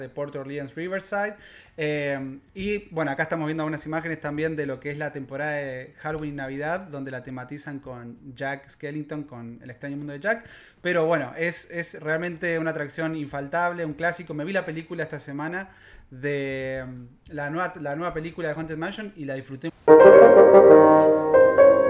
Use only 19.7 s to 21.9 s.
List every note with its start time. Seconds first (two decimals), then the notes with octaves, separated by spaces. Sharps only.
19.88 D#3 A#4
20.00 G3 C5
20.13 C#5
20.21 A#3
20.25 C#5
20.36 G3 A#4
20.53 G3
20.69 D#3
21.34 C5
21.58 C#5